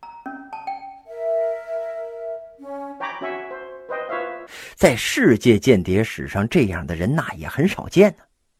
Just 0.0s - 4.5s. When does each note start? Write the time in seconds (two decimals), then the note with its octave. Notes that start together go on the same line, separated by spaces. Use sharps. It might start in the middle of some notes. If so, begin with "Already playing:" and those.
0.03 A#5
0.26 C#4
0.53 A5
0.67 G5
1.07 A#4 E5
2.59 C#4
3.00 C#5 G5 G#5 A#5 B5 D6
3.21 C#4 F#4 C#5 E5 G#5 C#6
3.51 C5
3.89 B4 C5 D#5 G5
4.09 F4 B4 C#5 E5 F5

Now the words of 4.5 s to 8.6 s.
在世界间谍史上，这样的人那也很少见呢。